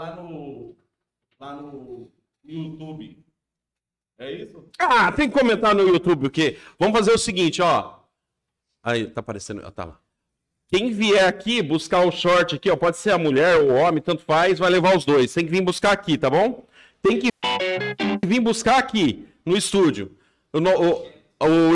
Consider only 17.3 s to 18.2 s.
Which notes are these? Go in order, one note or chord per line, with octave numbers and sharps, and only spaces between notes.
G2 B4 F#5 A5 B5
F#4 C#5
C2 G#4
G3 G#3 A#3 D4 D#4 G4